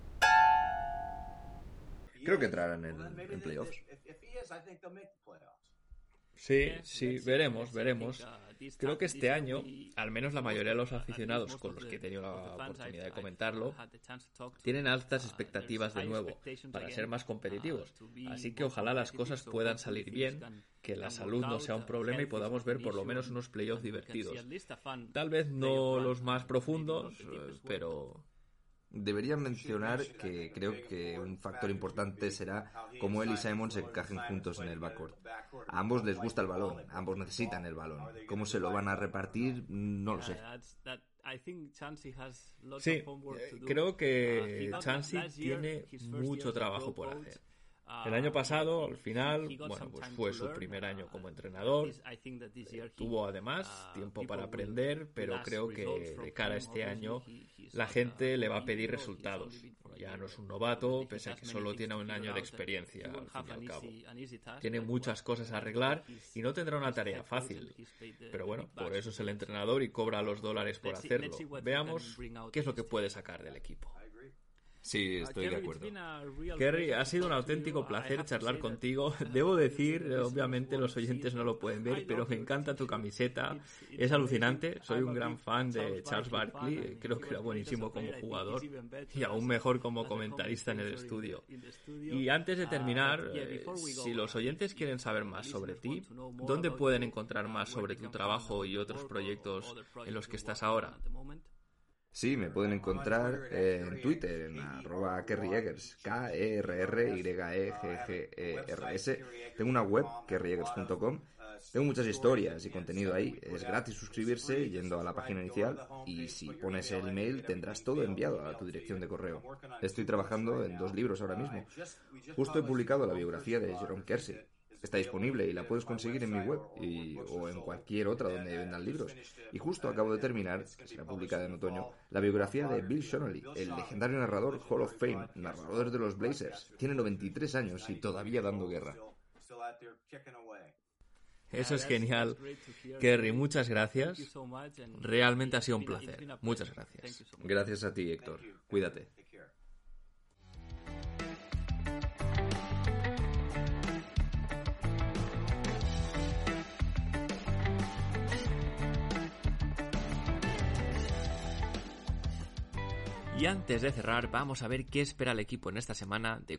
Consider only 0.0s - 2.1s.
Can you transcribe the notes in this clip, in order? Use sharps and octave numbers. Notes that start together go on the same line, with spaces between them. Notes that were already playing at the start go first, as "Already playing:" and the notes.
F5 F#5 G#5 A5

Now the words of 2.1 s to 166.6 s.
creo que entrarán en, en playoffs. Sí, sí, veremos, veremos. Creo que este año, al menos la mayoría de los aficionados con los que he tenido la oportunidad de comentarlo, tienen altas expectativas de nuevo para ser más competitivos. Así que ojalá las cosas puedan salir bien, que la salud no sea un problema y podamos ver por lo menos unos playoffs divertidos. Tal vez no los más profundos, pero Debería mencionar que creo que un factor importante será cómo él y Simon se encajen juntos en el backcourt. A ambos les gusta el balón, ambos necesitan el balón. ¿Cómo se lo van a repartir? No lo sé. Sí, creo que Chansey tiene mucho trabajo por hacer. El año pasado, al final, bueno, pues fue su primer año como entrenador. Tuvo además tiempo para aprender, pero creo que de cara a este año la gente le va a pedir resultados. Ya no es un novato, pese a que solo tiene un año de experiencia, al fin y al cabo. Tiene muchas cosas a arreglar y no tendrá una tarea fácil. Pero bueno, por eso es el entrenador y cobra los dólares por hacerlo. Veamos qué es lo que puede sacar del equipo. Sí, estoy de acuerdo. Kerry, ha sido un auténtico placer charlar contigo. Debo decir, obviamente los oyentes no lo pueden ver, pero me encanta tu camiseta. Es alucinante. Soy un gran fan de Charles Barkley. Creo que era buenísimo como jugador y aún mejor como comentarista en el estudio. Y antes de terminar, eh, si los oyentes quieren saber más sobre ti, ¿dónde pueden encontrar más sobre tu trabajo y otros proyectos en los que estás ahora? Sí, me pueden encontrar en Twitter, en arroba kerryegers, K-E-R-R-Y-E-G-G-E-R-S. Tengo una web, kerryegers.com. Tengo muchas historias y contenido ahí. Es gratis suscribirse yendo a la página inicial y si pones el email tendrás todo enviado a tu dirección de correo. Estoy trabajando en dos libros ahora mismo. Justo he publicado la biografía de Jerome Kersey está disponible y la puedes conseguir en mi web o en cualquier otra donde vendan libros. Y justo acabo de terminar, que será publicada en otoño, la biografía de Bill Shonely, el legendario narrador Hall of Fame, narrador de los Blazers. Tiene 93 años y todavía dando guerra. Eso es genial. Kerry, muchas gracias. Realmente ha sido un placer. Muchas gracias. Gracias a ti, Héctor. Cuídate. Y antes de cerrar, vamos a ver qué espera el equipo en esta semana de